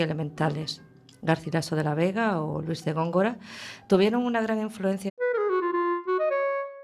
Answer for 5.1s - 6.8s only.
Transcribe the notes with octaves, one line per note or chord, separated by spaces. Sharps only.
B4
A#4
G#4
F#4
F4
F4
F#4
D#5
C#5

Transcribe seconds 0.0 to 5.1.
elementales. Garcilaso de la Vega o Luis de Góngora, tuvieron una gran influencia